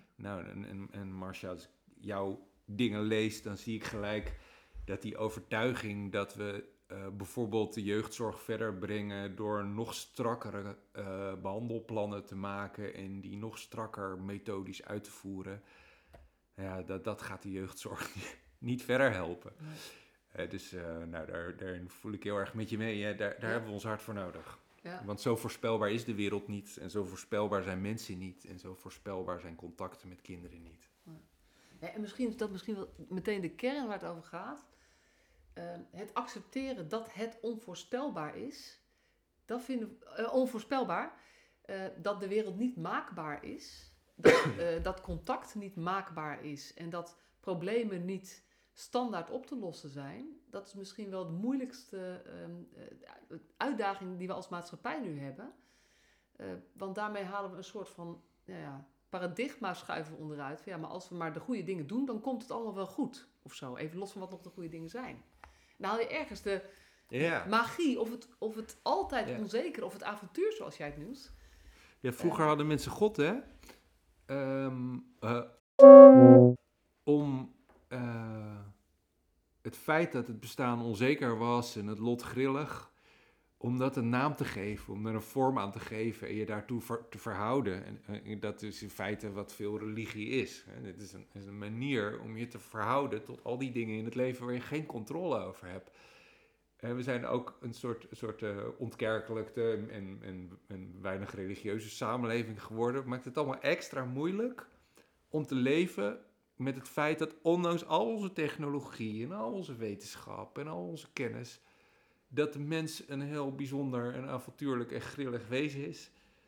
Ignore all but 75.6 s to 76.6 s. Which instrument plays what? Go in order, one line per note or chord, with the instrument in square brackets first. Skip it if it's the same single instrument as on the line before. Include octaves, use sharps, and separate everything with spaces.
[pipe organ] C4 [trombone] C#5
[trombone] B2